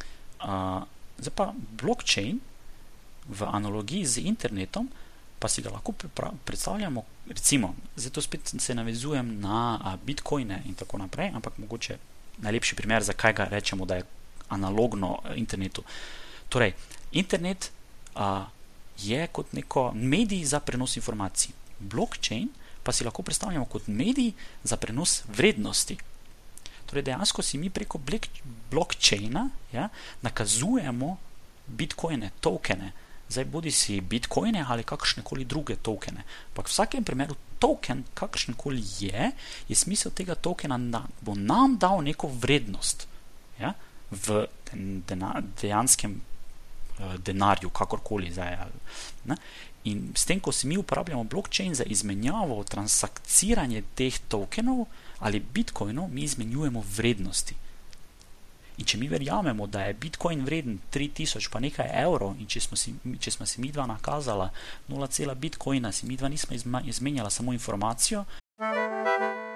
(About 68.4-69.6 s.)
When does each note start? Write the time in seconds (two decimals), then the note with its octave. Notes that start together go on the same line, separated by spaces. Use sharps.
68.60 A3 A4
68.72 D5
68.75 A3 B4
68.90 G4
69.05 G4 B4 E5
69.19 A3 B4
69.34 A3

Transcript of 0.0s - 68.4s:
Uh, zdaj pa blockchain v analogiji z internetom, pa si ga lahko predstavljamo, recimo, zato spet se navezujem na bitcoine in tako naprej, ampak mogoče najlepši primer, zakaj ga rečemo, da je analogno internetu. Torej, internet a, je kot neko medij za prenos informacij. Blockchain pa si lahko predstavljamo kot medij za prenos vrednosti. Torej, dejansko si mi preko blockchaina ja, nakazujemo bitcoine, tokene. Zdaj, bodi si bitcoine ali kakršne koli druge tokene. Ampak v vsakem primeru, token, kakršen koli je, je smisel tega tokena, da bo nam dal neko vrednost ja, v dejanskem uh, denarju, kakorkoli zdaj. Ne? In s tem, ko si mi uporabljamo blockchain za izmenjavo, transakciranje teh tokenov ali bitcoinov, mi izmenjujemo vrednosti. In če mi verjamemo, da je bitcoin vreden 3000 pa nekaj evrov, in če smo si, če smo si mi dva nakazala 0, bitcoina, si mi dva nismo izmenjala samo informacijo,